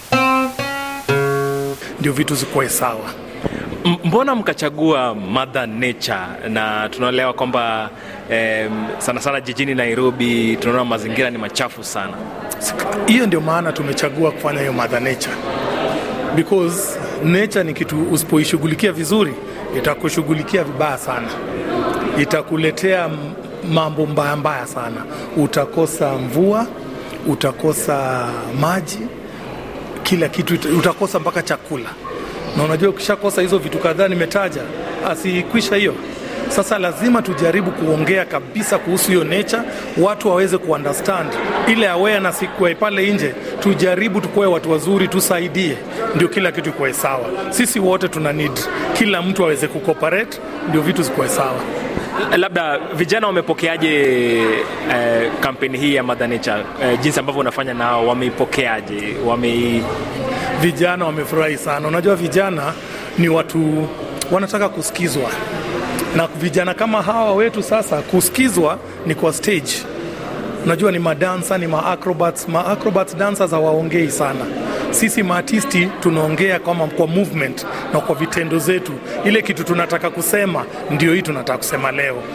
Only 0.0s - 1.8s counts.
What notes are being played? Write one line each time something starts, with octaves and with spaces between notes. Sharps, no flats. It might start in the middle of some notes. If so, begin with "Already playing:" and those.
C4
C#4
C#3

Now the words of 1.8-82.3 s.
ndio vitu zikuwe sawa. Mbona mkachagua Mother Nature? Na tunaelewa kwamba eh, sana sana jijini Nairobi tunaona mazingira ni machafu sana. Hiyo ndio maana tumechagua kufanya hiyo Mother Nature, because nature ni kitu usipoishughulikia vizuri itakushughulikia vibaya sana, itakuletea mambo mbaya mbaya sana. Utakosa mvua, utakosa maji, kila kitu, utakosa mpaka chakula na unajua ukishakosa hizo vitu kadhaa nimetaja, asikwisha hiyo. Sasa lazima tujaribu kuongea kabisa kuhusu hiyo nature, watu waweze kuunderstand ile awareness ikuwe pale nje. Tujaribu tukuwe watu wazuri, tusaidie, ndio kila kitu ikuwe sawa. Sisi wote tuna need kila mtu aweze kucooperate, ndio vitu zikuwe sawa. Labda vijana wamepokeaje eh, kampeni hii ya Mother Nature eh, jinsi ambavyo unafanya nao, wameipokeaje? wame Vijana wamefurahi sana. Unajua, vijana ni watu wanataka kusikizwa, na vijana kama hawa wetu sasa, kusikizwa ni kwa stage. Unajua, ni madansa, ni maacrobats. Maacrobats dancers hawaongei sana. Sisi maartisti tunaongea kama kwa movement na kwa vitendo zetu. Ile kitu tunataka kusema ndio hii tunataka kusema leo.